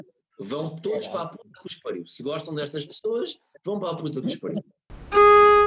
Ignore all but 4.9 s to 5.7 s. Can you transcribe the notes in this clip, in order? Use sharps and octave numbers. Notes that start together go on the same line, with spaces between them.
G#4